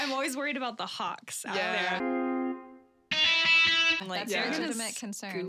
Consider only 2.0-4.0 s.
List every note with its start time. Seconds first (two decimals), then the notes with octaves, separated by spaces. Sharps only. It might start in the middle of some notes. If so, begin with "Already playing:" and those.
Already playing: C4 F4 G#4
3.12 D#4
3.24 E4
3.46 E4
3.67 E4